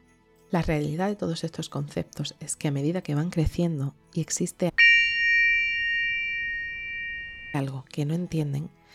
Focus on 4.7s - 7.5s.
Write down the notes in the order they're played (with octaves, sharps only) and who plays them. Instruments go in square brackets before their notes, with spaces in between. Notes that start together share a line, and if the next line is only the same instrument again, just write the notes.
[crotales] A#6 D7 F7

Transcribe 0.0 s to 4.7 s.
La realidad de todos estos conceptos es que a medida que van creciendo y existe